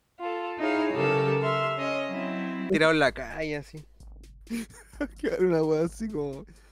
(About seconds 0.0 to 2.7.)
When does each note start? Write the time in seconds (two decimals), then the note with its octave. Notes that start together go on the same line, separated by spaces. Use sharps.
0.19 F4 A4
0.58 D#4 E4 G#4 C#5 F5
0.93 C#3 F#3 G4 A4 A#4
1.41 E5 C6 F6
1.76 C#4 D#5
2.08 F#3 C4 E4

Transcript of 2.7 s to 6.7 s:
tirado en la calle, así. Haga una weá así como,